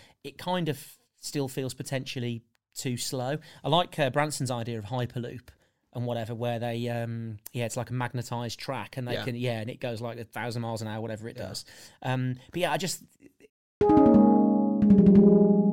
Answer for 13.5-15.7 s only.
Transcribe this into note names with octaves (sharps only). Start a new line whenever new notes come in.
G#4
D#4
C#4
A#3
G#3
G#3
G3
F3
G3
G#3